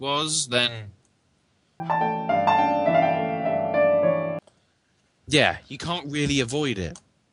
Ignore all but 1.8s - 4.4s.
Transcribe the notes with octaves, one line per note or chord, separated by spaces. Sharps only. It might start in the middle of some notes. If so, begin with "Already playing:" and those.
Already playing: E3 G5
A5
A3 G5
G2 F5
A5
D4 G5
E3 E5
F5
G5
A3
G2 E5
D4 D5
E3 C#5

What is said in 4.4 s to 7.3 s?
yeah, you can't really avoid it.